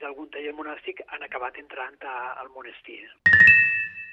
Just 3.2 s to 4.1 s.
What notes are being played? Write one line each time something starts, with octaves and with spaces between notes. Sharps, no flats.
A#6
A6
A#6
E7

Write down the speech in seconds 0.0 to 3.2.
d'algun taller monàstic han acabat entrant a, al monestir.